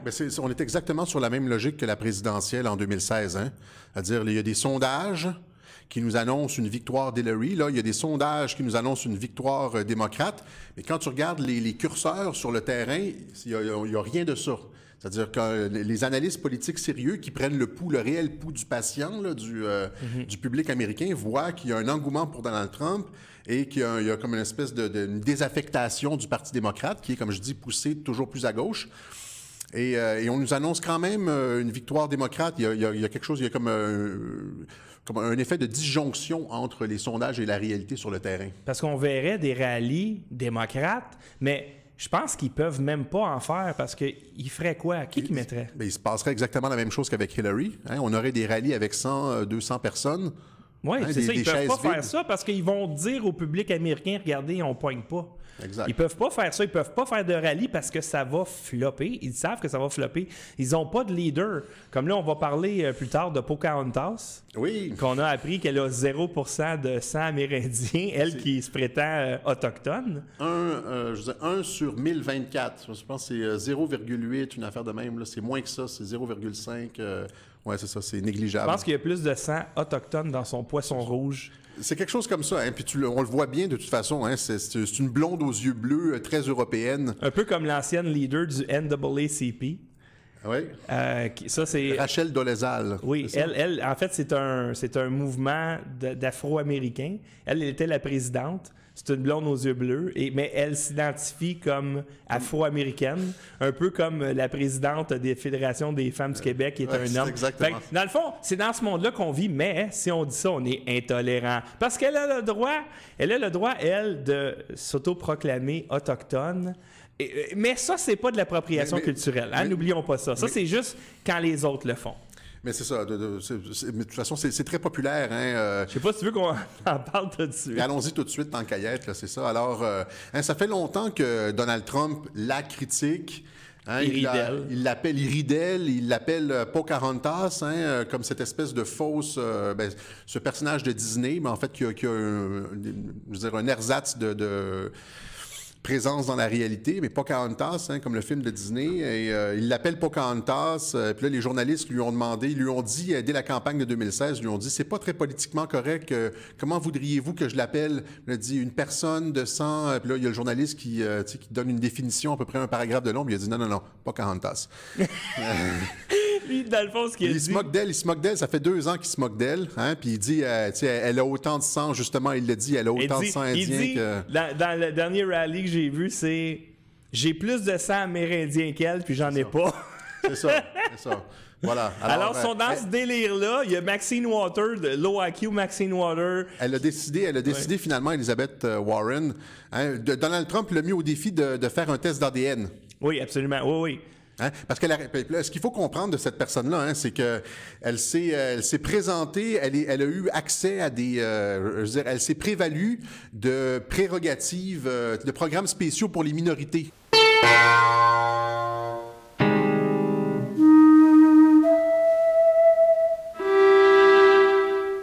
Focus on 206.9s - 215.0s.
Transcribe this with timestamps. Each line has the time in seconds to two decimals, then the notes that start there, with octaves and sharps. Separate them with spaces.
207.13 A4
207.43 A#2
209.40 C3 D#3 G3 G#3
210.57 D#4
211.63 E5
213.40 E4 G4